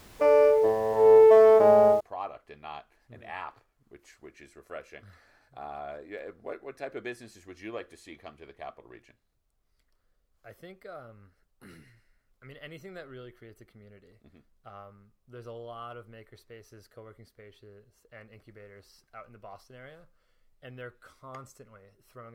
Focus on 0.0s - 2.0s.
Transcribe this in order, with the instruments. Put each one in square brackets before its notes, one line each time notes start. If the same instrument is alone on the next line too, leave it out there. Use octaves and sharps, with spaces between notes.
[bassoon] D4 [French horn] A4
[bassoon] A2
[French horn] A4
[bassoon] A3
[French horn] A2 [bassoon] G#3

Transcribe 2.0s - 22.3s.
product and not an app, which which is refreshing. Uh, what what type of businesses would you like to see come to the capital region? I think, um, I mean, anything that really creates a community. Um, there's a lot of maker spaces, co working spaces, and incubators out in the Boston area, and they're constantly throwing